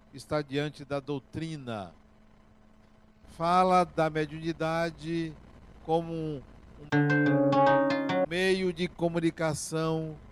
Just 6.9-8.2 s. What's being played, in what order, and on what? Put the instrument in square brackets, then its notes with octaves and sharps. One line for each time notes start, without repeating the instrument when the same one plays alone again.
[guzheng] D3
C5
C#3
C#4
D#4
F4
F#3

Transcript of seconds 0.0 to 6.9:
está diante da doutrina. Fala da mediunidade como um,